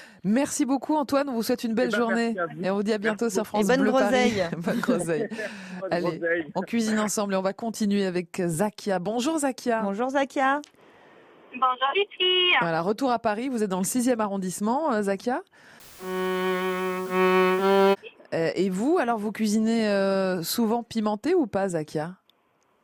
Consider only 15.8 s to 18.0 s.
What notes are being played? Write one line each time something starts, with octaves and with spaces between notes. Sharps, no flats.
F#3
F#3
G3